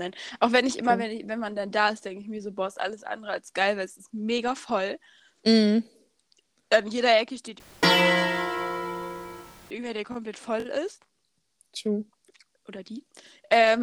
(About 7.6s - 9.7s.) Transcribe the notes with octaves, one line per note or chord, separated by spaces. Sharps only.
F3 E4 A#4